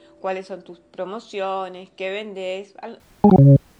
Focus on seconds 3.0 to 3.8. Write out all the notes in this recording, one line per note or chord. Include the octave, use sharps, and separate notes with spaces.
G#3
F#3
C#3